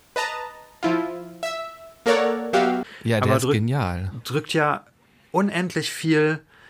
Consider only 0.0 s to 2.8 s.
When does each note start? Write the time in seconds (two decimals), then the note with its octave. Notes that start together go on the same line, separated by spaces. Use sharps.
0.16 B4 D#5 A5 A#5
0.83 F3 E4 F4
1.43 E5 E6
2.06 A#3 A4 A#4 C#5 D5 F#5
2.53 F#3 B3 F#4 G4 E5 F5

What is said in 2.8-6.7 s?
ja, der aber ist drück- genial. drückt ja unendlich viel